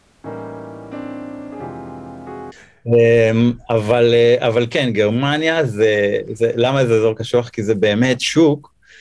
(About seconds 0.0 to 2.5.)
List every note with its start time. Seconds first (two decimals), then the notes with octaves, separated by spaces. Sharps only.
0.24 A2 E3 G3 A#3 C#4 D#4
0.92 C4 D4
1.52 G#4
1.59 F2 C3 E3 G#3 F4 G4
2.27 F#4 G#4